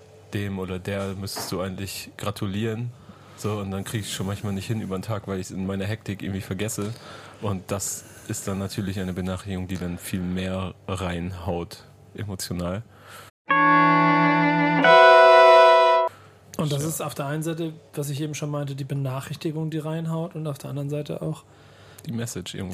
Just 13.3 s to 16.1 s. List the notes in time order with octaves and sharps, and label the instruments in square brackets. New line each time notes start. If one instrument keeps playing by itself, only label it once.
[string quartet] E3 D4 [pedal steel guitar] C#5
[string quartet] F#4 C5 [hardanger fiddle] B4 [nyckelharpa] E5 [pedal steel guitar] F#5